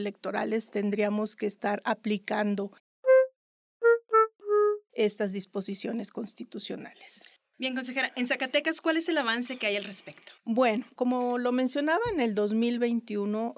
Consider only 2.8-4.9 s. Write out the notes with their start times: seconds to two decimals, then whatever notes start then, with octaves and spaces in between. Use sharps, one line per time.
3.07 C5
3.84 A#4
4.13 A4
4.44 G#4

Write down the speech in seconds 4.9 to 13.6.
estas disposiciones constitucionales. Bien, consejera, en Zacatecas, ¿cuál es el avance que hay al respecto? Bueno, como lo mencionaba en el 2021,